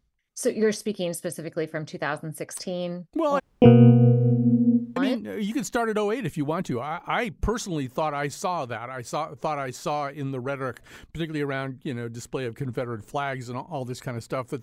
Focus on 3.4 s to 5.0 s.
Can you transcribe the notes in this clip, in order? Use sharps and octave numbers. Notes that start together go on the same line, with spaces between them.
B2 A#3 B3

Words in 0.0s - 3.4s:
So you're speaking specifically from 2016? Well, on?